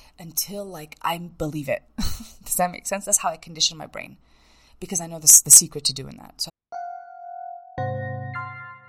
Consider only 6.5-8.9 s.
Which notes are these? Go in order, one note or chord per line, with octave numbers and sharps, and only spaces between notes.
F5 F#5
G#2 C3 C5 F#5 A#6
C6 F6 A6 C7